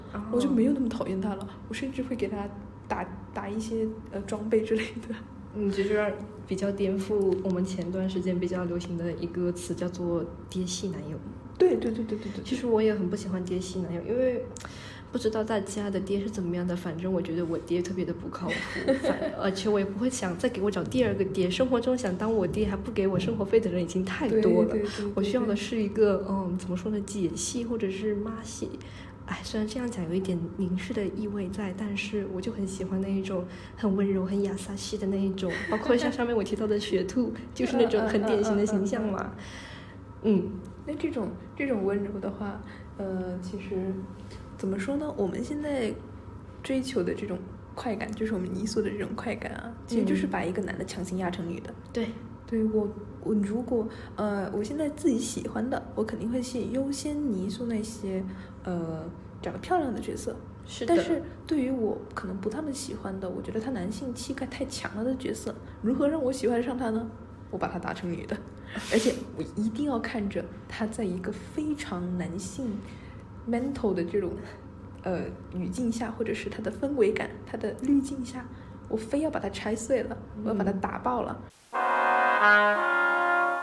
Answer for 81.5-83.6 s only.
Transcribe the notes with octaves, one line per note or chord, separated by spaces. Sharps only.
A#3 B3 C#4 D#4 F#4 C5
G#3
G3 C#4 D#4 F4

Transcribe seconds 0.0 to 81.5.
哦我就没有那么讨厌他了，我甚至会给他打打一些呃装备之类的。嗯，就是比较颠覆我们前段时间比较流行的一个词，叫做“爹系男友”。对对对对对对，其实我也很不喜欢爹系男友，因为不知道大家的爹是怎么样的，反正我觉得我爹特别的不靠谱， 反而且我也不会想再给我找第二个爹。生活中想当我爹还不给我生活费的人已经太多了，对对对对我需要的是一个嗯，怎么说呢，姐系或者是妈系。哎，虽然这样讲有一点凝视的意味在，但是我就很喜欢那一种很温柔、很雅萨西的那一种，包括像上面我提到的雪兔，就是那种很典型的形象嘛。嗯，那这种这种温柔的话，呃，其实怎么说呢？我们现在追求的这种快感，就是我们泥塑的这种快感啊，其实就是把一个男的强行压成女的。对，对我，我如果呃，我现在自己喜欢的，我肯定会去优先泥塑那些呃长得漂亮的角色。是的但是对于我可能不那么喜欢的，我觉得他男性气概太强了的角色，如何让我喜欢上他呢？我把他打成女的，而且我一定要看着他在一个非常男性 mental 的这种 呃语境下，或者是他的氛围感、他的滤镜下，我非要把它拆碎了，我要把它打爆了，